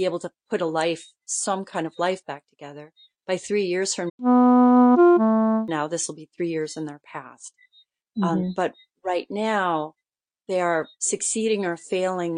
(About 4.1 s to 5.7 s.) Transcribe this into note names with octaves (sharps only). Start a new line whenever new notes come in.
B3
F4
A3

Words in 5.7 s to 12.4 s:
now, this will be three years in their past. Um, Mhm. but right now they are succeeding or failing